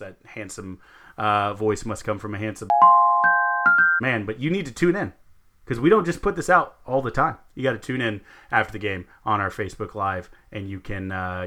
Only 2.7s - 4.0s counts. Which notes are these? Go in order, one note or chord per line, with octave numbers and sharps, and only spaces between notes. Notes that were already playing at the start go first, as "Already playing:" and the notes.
Already playing: F5 G#5
C6
G6
F6
G6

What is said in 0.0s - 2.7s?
that handsome uh, voice must come from a handsome